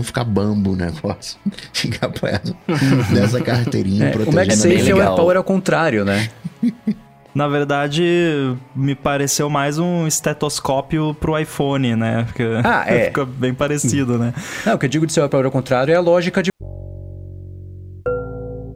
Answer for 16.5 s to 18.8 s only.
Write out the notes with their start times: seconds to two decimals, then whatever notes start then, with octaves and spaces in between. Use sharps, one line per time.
16.61 F#1
18.06 A1 C3 B4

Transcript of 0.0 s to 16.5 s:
ficar bambo o negócio. Ficar apoiado nessa carteirinha É, o protegendo a MagSafe é o. AirPower ao contrário, né? Na verdade, me pareceu mais um estetoscópio pro iPhone, né? Porque Ah, é. fica bem parecido, né? Não, o que eu digo de ser AirPower ao contrário é a lógica de